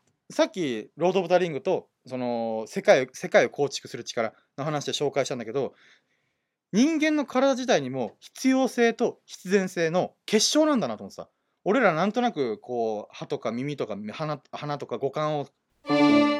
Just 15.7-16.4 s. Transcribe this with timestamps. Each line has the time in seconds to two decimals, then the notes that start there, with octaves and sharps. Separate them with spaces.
15.89 D3 D4 D5
15.99 D3
16.10 A2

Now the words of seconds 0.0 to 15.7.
さっき「ロード・オブ・ザ・リングと」その世界世界を構築する力の話で紹介したんだけど人間の体自体にも必要性と必然性の結晶なんだなと思ってさ。俺らなんとなくこう歯とか耳とか鼻鼻とか五感を